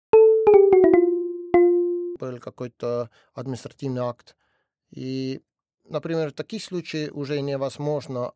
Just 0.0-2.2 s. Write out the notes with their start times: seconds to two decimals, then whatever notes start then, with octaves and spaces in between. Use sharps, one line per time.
0.13 A4
0.47 G#4
0.54 G4
0.73 F#4
0.84 E4
0.94 F4
1.54 F4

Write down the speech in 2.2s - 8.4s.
был какой-то административный акт. И, например, в таких случаях уже невозможно